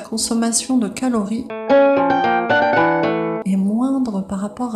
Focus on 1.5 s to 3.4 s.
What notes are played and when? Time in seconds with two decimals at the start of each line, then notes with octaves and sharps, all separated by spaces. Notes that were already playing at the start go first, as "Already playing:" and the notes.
Already playing: A3
1.69 C#4 G#5
1.97 F3
2.10 G5
2.24 A#3
2.49 D4 F#5
2.62 G5
2.73 E3 F#5
3.03 A3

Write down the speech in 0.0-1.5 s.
consommation de calories